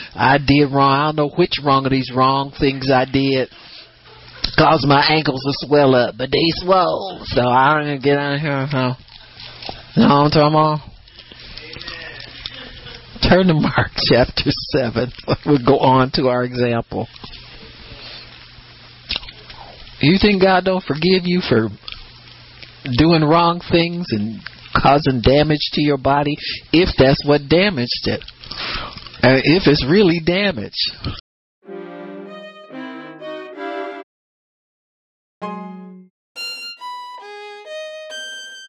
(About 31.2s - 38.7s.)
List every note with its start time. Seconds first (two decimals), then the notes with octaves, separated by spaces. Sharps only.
31.65 F3 G3 D4
32.28 D#5
32.69 D#3 C4 E4
33.21 D#4 F#4 D#5
33.53 D4 E4 G4 F5
35.42 F#3 G#3 G#4 G#5 C6
36.36 F6
36.79 B5
37.21 G#4
37.68 D#5
38.10 G6